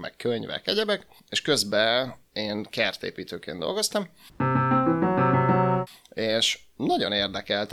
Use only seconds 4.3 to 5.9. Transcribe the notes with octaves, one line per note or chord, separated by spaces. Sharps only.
C3
C3
C4
E3
F#3
C3
C3
F#3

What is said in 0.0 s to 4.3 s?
meg könyvek, egyebek, és közben én kertépítőként dolgoztam,